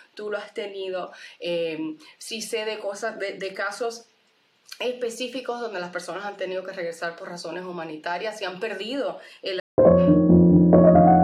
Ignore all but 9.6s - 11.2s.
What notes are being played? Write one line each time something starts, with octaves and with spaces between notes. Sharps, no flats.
C5
F2 C#5
D#3
F2
D#3
F2 C#5
D#5
D#3 F5
F#5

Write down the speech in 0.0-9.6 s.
Tú lo has tenido. Eh, si sé de cosas, de, de casos específicos donde las personas han tenido que regresar por razones humanitarias y han perdido el